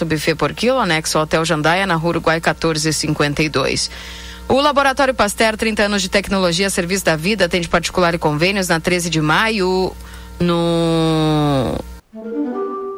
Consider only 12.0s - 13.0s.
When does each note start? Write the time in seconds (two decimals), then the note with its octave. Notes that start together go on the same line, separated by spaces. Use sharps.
12.13 A3
12.23 A#4
12.33 D4
12.44 B3
12.54 G4